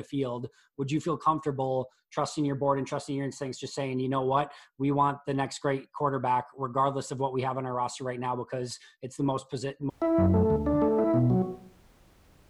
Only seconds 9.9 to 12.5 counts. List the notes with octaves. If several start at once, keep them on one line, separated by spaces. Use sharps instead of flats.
E4
F#2
A3
D2
D4
A3
E4
B2
F#3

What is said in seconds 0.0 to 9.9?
field, would you feel comfortable trusting your board and trusting your instincts, just saying, you know what, we want the next great quarterback, regardless of what we have on our roster right now, because it's the most posi-